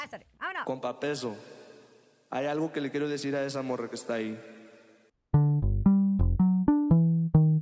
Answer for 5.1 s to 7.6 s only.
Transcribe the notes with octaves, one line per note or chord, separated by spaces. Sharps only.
D3
G1
G3
F1
F#3
D4
E3
D#3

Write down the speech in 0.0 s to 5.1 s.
Ah. Vámonos. Compa Peso, hay algo que le quiero decir a esa morra que está ahí.